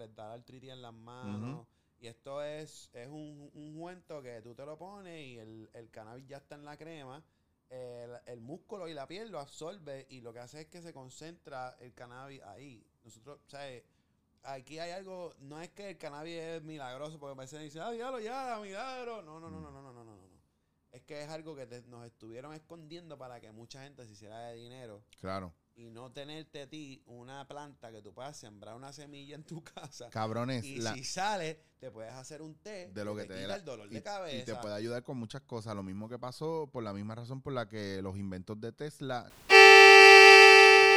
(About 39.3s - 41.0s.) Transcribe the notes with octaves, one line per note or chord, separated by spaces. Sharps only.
G4 A4